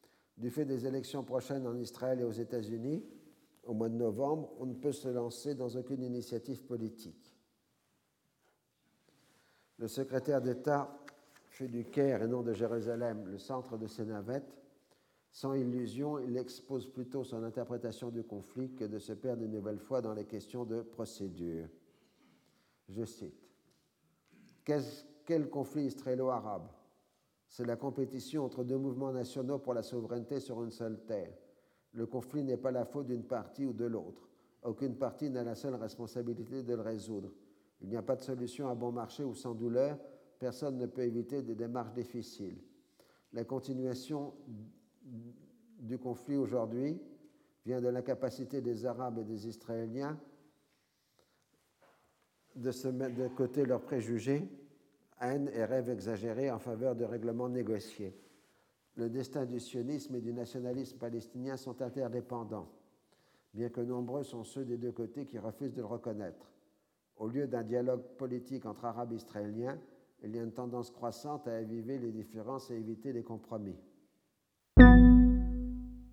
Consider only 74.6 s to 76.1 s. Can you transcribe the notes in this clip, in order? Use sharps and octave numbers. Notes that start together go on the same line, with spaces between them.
G#1 F3 B3 A6